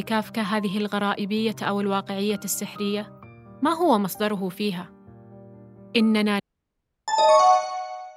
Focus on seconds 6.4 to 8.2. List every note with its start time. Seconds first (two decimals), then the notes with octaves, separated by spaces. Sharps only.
7.08 A5
7.18 D#5
7.29 C#6
7.39 F#5